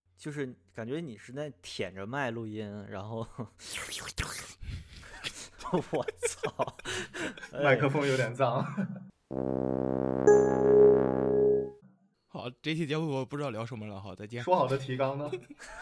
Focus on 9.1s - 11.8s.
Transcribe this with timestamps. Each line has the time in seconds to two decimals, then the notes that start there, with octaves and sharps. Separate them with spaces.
9.32 C2
10.27 G#4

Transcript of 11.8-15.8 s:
好，这期节目我不知道聊什么了，好，再见。说好的提纲呢？